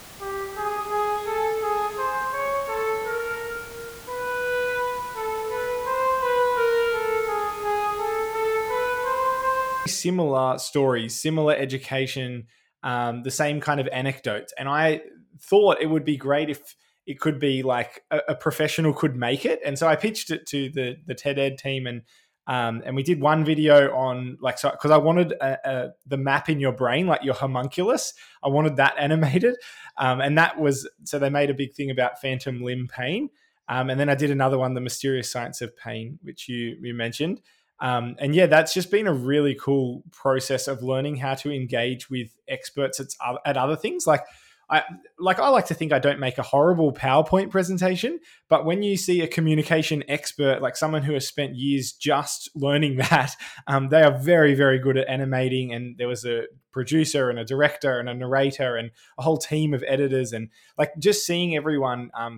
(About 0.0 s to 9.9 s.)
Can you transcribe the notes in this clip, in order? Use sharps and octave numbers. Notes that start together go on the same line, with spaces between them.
G4
G#4
G#4
A4
G#4
C5
C#5
A4
A#4
B4
A4
B4
C5
B4
A#4
A4
G#4
G#4
A4
A4
B4
C5
C5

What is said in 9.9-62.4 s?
similar stories, similar education um, the same kind of anecdotes. And I thought it would be great if it could be like a, a professional could make it. And so I pitched it to the the TED Ed team and. Um, and we did one video on like so because I wanted a, a, the map in your brain, like your homunculus. I wanted that animated, um, and that was so they made a big thing about phantom limb pain. Um, and then I did another one, the mysterious science of pain, which you you mentioned. Um, and yeah, that's just been a really cool process of learning how to engage with experts at, at other things. Like I like I like to think I don't make a horrible PowerPoint presentation, but when you see a communication expert, like someone who has spent years just learning that, um, they are very very good at animating. And there was a producer and a director and a narrator and a whole team of editors, and like just seeing everyone um,